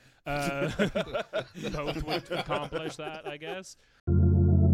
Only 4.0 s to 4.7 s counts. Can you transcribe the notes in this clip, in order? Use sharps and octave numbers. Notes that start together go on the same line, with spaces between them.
F2 C#3 F#3 A3 F4
F4
F4
E4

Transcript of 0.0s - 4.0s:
uh, both would accomplish that, I guess.